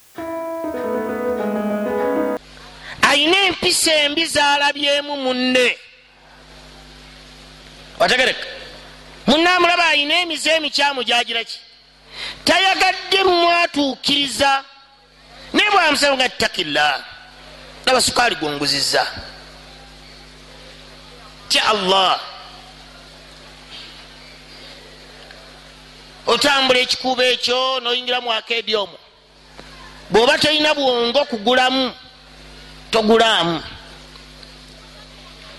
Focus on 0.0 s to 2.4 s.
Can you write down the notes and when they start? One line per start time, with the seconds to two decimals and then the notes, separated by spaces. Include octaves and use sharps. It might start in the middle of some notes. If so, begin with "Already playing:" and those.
0.18 E4
0.64 D#4
0.74 B3
0.84 A3
0.94 B3
1.09 B3
1.25 A3
1.40 G#3
1.55 G#3
1.70 G#3
1.86 B3
2.00 C#4
2.16 D#4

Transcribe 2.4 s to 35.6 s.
Ayina empisa embi zalabyemu munne. Wategereka munamulaba ayina emize emikyamu gyagiraki tayagadde mwatuukiriza naye bwamusaba nga ttakillah laba sukaali gwonguziza tya allah. Otambula ekikuubo ekyo noyingira mwakeedi omwo bwoba tolina bwongo kugulamu togulamu